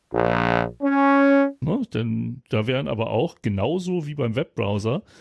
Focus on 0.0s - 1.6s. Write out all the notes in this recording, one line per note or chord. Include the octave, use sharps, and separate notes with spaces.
A#1
C#4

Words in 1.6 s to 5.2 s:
Ne? Denn da werden aber auch genauso wie beim Webbrowser